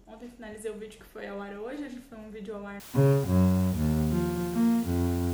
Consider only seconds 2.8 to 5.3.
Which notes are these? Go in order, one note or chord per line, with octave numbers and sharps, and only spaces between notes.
C#3
F#2
D#2
F3
A#3
F2